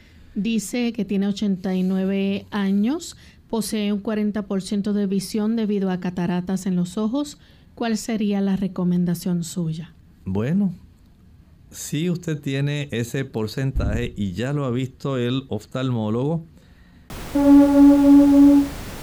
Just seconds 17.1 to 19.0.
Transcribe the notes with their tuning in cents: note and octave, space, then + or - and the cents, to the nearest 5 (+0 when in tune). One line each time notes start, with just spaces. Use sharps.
C#4 +35